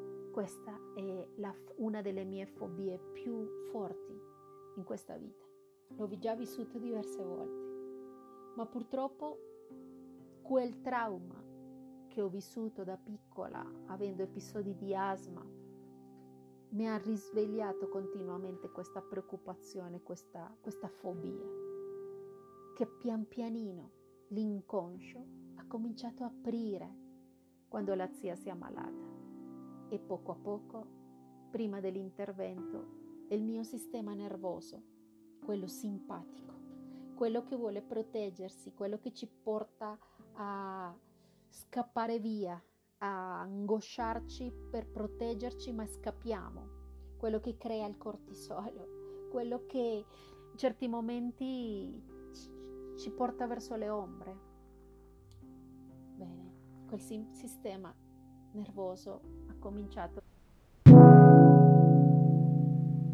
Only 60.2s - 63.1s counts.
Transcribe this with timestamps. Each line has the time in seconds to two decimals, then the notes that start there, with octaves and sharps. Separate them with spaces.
60.86 C#3 E3 B3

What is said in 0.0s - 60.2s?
questa è la, una delle mie fobie più forti in questa vita. L'ho già vissuto diverse volte, ma purtroppo quel trauma che ho vissuto da piccola avendo episodi di asma mi ha risvegliato continuamente questa preoccupazione, questa, questa fobia, che pian pianino l'inconscio ha cominciato a aprire quando la zia si è ammalata. E poco a poco, prima dell'intervento, il mio sistema nervoso, quello simpatico, quello che vuole proteggersi, quello che ci porta a scappare via, a angosciarci per proteggerci ma scappiamo, quello che crea il cortisolo, quello che in certi momenti ci porta verso le ombre. Bene, quel sistema nervoso ha cominciato